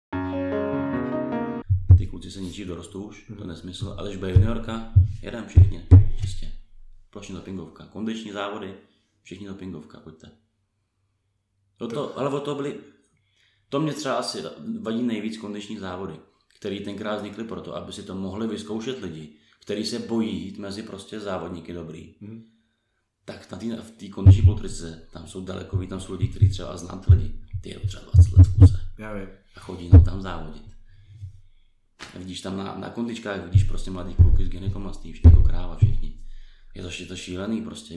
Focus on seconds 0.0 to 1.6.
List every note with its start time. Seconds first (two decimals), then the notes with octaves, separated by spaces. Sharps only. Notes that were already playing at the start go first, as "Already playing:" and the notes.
0.13 F#2
0.33 C#4
0.52 G#3
0.73 C#3
0.93 B2
1.12 D#4
1.32 A#3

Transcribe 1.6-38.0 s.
ty kluci se ničí dorostu už, hmm. to je nesmysl, ale když bude juniorka, jedem všichni, čistě. Plošně dopingovka, kondiční závody, všichni dopingovka, pojďte. O to, ale o to byly, to mě třeba asi vadí nejvíc kondiční závody, které tenkrát vznikly proto, aby si to mohli vyzkoušet lidi, kteří se bojí jít mezi prostě závodníky dobrý. Hmm. Tak na tý, v té kondiční kulturice tam jsou daleko víc, tam jsou lidi, kteří třeba znám ty lidi, ty je třeba 20 let v kuse. Já vím. A chodí no tam závodit. A vidíš tam na, na kondičkách, vidíš prostě mladý kluky s gynekomastí, jako kráva všichni. Je to, je to šílený prostě.